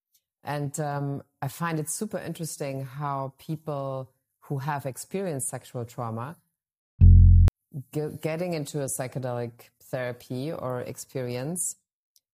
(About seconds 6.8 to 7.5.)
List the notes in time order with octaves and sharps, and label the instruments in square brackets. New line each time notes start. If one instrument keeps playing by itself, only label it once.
[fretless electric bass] F1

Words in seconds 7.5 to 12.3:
getting into a psychedelic therapy or experience,